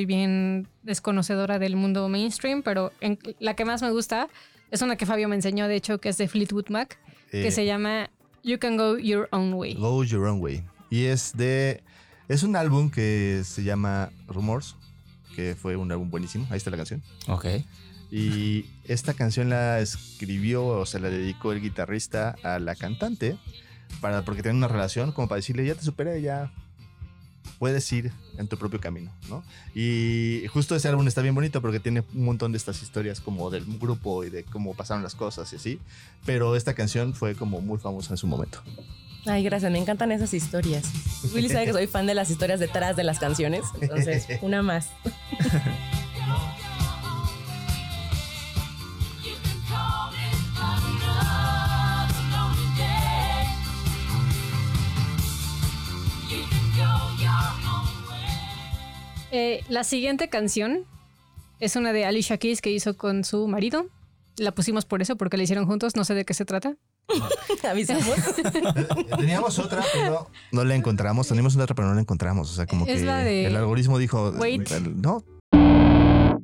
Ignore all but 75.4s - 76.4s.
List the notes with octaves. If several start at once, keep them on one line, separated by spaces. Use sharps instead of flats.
D#1 A#1 D4